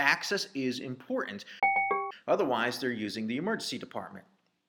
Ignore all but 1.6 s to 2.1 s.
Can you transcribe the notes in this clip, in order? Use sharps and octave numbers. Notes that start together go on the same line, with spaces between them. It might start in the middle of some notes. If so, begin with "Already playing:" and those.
G5
G5
G4